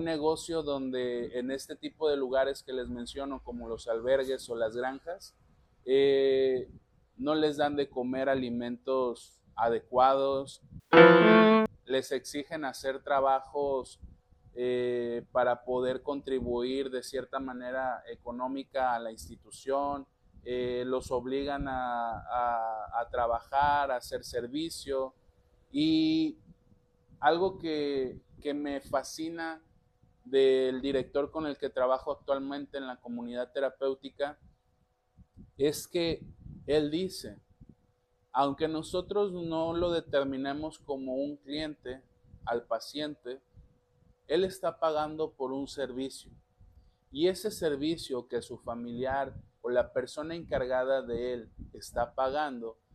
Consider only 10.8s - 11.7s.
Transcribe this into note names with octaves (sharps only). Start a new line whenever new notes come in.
E3 F3 B4
A3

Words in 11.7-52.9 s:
les exigen hacer trabajos eh, para poder contribuir de cierta manera económica a la institución, eh, los obligan a, trabajar, a hacer servicio. Y algo que, que me fascina del director con el que trabajo actualmente en la comunidad terapéutica es que él dice, aunque nosotros no lo determinemos como un cliente al paciente, él está pagando por un servicio. Y ese servicio que su familiar o la persona encargada de él está pagando